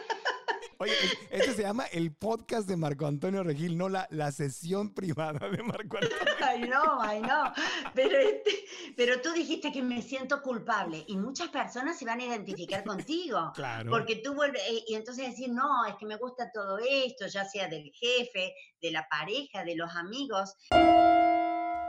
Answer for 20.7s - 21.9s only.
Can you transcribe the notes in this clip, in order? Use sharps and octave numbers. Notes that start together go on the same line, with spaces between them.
E4 F5